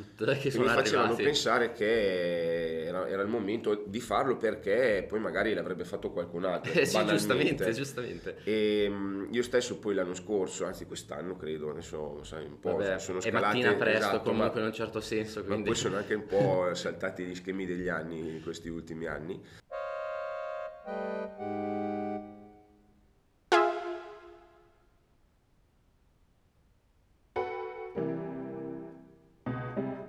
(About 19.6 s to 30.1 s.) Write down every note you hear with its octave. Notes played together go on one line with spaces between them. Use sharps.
C5 C#5 D#5 F5
G3 A3 B4 D#5 G5
G#2 G#3 G4 F#5
F4 G#4 E5
F#4 A4 B4 F#5 G5 B5
C3 E3 G3 A#3
C#2 B2
C3 G3 G#3